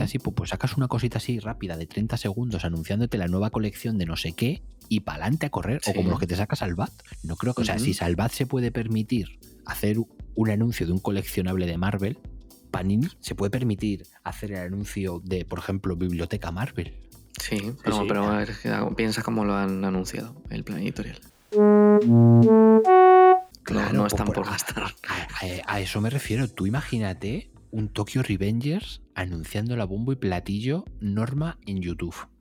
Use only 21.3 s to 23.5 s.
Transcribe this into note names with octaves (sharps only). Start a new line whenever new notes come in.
G#3
A#2
A3
F#4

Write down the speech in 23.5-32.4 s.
Claro, no, no pues están por- por gastar. A, a- a eso me refiero. Tú imagínate un Tokyo Revengers anunciando la bombo y platillo Norma en YouTube,